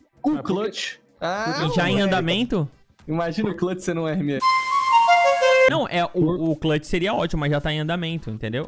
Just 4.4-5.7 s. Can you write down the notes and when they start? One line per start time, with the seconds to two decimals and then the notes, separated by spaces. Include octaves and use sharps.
4.41 C6
4.70 C#6
4.81 C6
4.91 A#5
5.07 F5
5.24 C#5
5.40 C5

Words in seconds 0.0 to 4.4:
O Clutch. Ah, Já em andamento? Imagina o Clutch sendo um RMR.